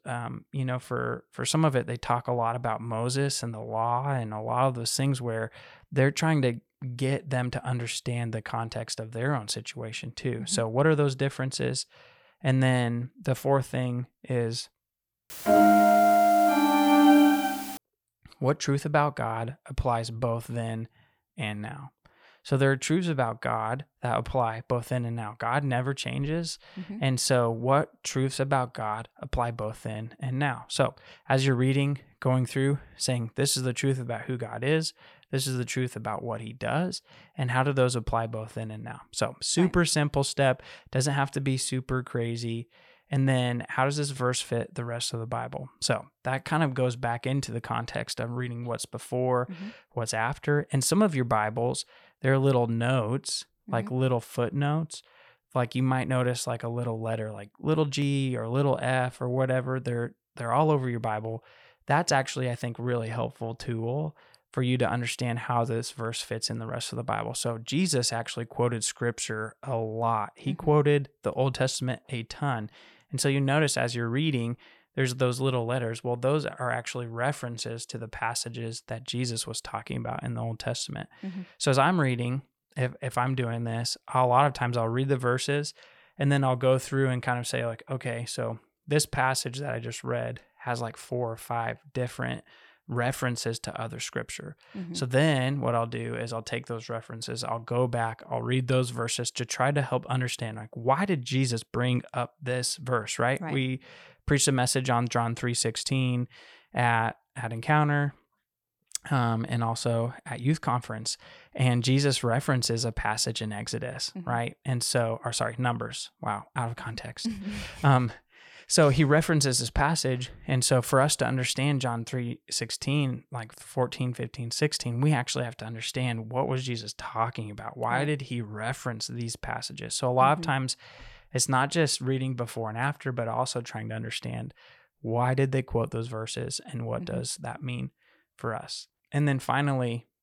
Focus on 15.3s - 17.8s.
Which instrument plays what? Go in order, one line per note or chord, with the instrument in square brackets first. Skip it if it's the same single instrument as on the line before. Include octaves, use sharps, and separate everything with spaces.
[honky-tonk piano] G#3 D#4 [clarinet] F5
[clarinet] C#4 [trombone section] D4 [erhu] G5